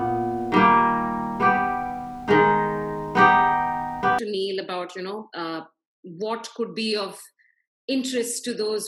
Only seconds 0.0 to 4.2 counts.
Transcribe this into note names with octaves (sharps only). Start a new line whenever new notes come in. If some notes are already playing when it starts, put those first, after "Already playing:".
Already playing: A#2 B3
D#3 G3 A#3
G3 B3 G4
D#3 G#3 D#4
B3 D#4 G4
B3 G4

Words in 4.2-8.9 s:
to Neil about you know uh, what could be of interest to those